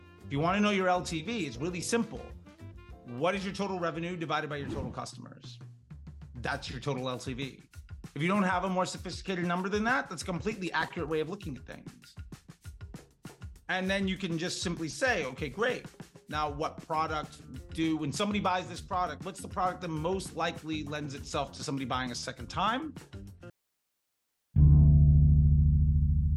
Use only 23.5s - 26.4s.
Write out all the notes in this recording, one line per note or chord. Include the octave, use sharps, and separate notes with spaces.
F1 D2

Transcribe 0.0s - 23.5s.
If you want to know your LTV, it's really simple. What is your total revenue divided by your total customers? That's your total LTV. If you don't have a more sophisticated number than that, that's a completely accurate way of looking at things. And then you can just simply say, okay, great. Now, what product do when somebody buys this product? What's the product that most likely lends itself to somebody buying a second time?